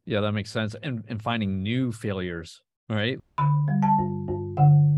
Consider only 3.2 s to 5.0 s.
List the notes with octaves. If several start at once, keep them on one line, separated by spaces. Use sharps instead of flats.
D3 B5
G3
A5
G2
G2
D3 F#5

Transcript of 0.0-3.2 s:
Yeah, that makes sense. And and finding new failures, right?